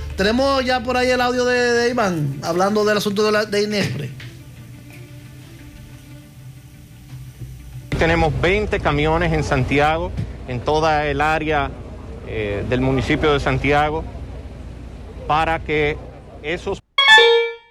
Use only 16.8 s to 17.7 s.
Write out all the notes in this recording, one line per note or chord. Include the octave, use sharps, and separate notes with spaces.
C#6
A5
A#4